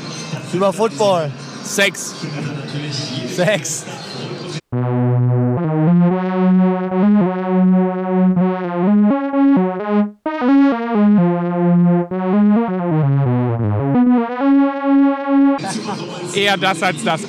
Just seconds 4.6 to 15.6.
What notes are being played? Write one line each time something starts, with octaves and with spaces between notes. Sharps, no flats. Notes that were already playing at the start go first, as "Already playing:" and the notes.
B2
F3
D#3
F3
F#3
F#3
G#3
F3
F#3
F3
F#3
F3
F#3
G#3
C#4
C#4
F#3
G#3
D#4
B3
C#4
A#3
G#3
F3
F#3
G#3
A#3
F#3
F3
D#3
C#3
B2
A#2
A#2
G#2
C#3
B3
B3
A#3
B3
C#4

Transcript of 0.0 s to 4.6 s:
Über Football. Sex. Sex.